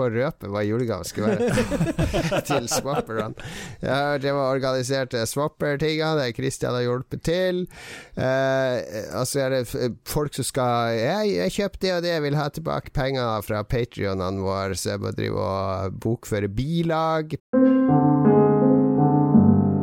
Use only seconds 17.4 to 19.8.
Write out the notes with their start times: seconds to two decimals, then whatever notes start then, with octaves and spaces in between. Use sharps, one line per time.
17.53 C4
17.88 D3
18.25 G#3
18.61 C4
18.98 D3
19.34 G2